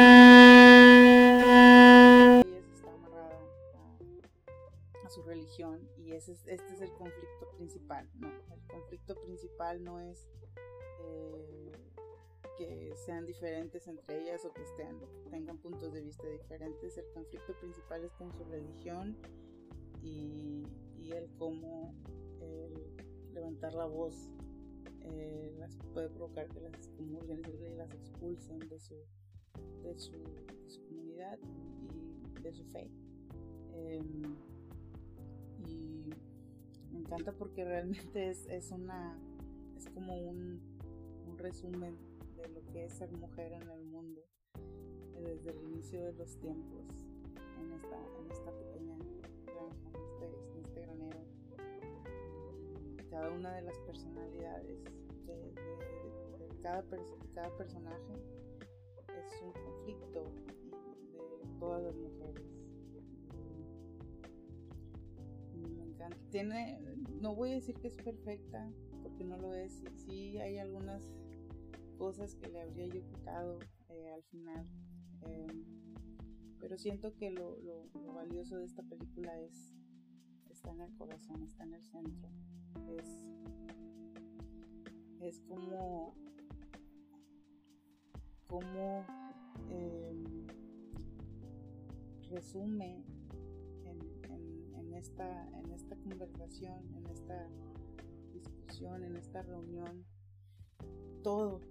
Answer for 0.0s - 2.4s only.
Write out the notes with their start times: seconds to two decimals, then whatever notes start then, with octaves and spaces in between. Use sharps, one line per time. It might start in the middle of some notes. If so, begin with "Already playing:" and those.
Already playing: B3
1.43 B3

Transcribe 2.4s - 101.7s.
ellas está amarrada a, su religión y ese es, este es el conflicto principal, ¿no? El conflicto principal no es eh, que sean diferentes entre ellas o que estén, tengan puntos de vista diferentes, el conflicto principal es con su religión y, y el cómo levantar la voz eh, puede provocar que las excomulguen y las expulsen de su, de su, comunidad y de su fe. Em, y me encanta porque realmente es, es una es como un, resumen de lo que es ser mujer en el mundo eh, desde el inicio de los tiempos en esta, en esta pequeña granja, en este, este granero. cada una de las personalidades de, de, cada, cada personaje es un conflicto de todas las mujeres. Me encanta. Tiene, no voy a decir que es perfecta, porque no lo es. Sí, sí hay algunas cosas que le habría yo quitado eh, al final. Em, pero siento que lo, lo, valioso de esta película es está en el corazón, está en el centro. Es, es como como em, resume en, esta, en esta conversación, en esta discusión, en esta reunión, todo